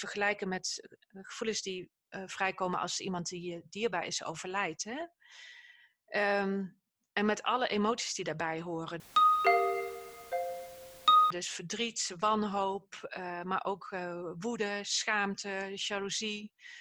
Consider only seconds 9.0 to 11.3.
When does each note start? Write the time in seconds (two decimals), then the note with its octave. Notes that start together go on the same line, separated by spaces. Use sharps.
9.16 D#6
9.45 G4 A#4 F5
10.32 C5 F5
11.08 D#6